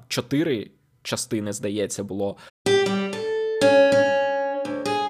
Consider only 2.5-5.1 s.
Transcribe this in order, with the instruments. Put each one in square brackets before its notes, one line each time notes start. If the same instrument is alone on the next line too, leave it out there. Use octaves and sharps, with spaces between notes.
[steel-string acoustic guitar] G4
G3
A4
C#4
C#4
D2
G#4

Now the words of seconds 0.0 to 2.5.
Чотири частини, здається, було.